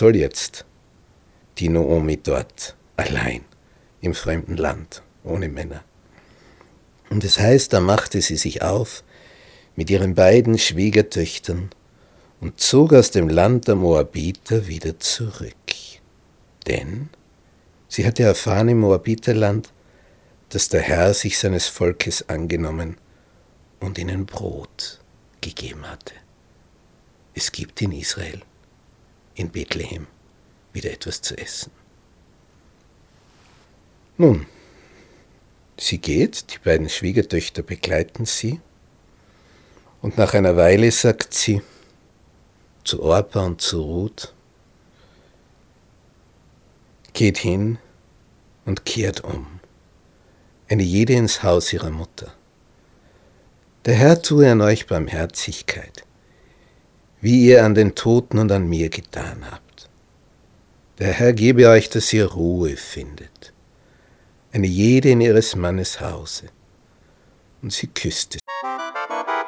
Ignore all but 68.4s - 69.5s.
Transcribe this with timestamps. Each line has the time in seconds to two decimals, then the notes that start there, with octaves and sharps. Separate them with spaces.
68.48 C#5 A#5
68.63 C4 G4
68.78 E4 D6 F#6
68.95 A4 C5 D5 F5
69.10 A#3 D4 E4 B4 C#6
69.27 E4 G4 G#4 A#4 B4 F#5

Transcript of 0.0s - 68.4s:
soll jetzt die Noomi dort allein im fremden Land ohne Männer? Und es heißt, da machte sie sich auf mit ihren beiden Schwiegertöchtern und zog aus dem Land der Moabiter wieder zurück. Denn sie hatte erfahren im Moabiterland, dass der Herr sich seines Volkes angenommen und ihnen Brot gegeben hatte. Es gibt in Israel, in Bethlehem, wieder etwas zu essen. Nun, Sie geht, die beiden Schwiegertöchter begleiten sie, und nach einer Weile sagt sie zu Orpa und zu Ruth, geht hin und kehrt um, eine jede ins Haus ihrer Mutter. Der Herr tue an euch Barmherzigkeit, wie ihr an den Toten und an mir getan habt. Der Herr gebe euch, dass ihr Ruhe findet eine jede in ihres Mannes Hause, und sie küsste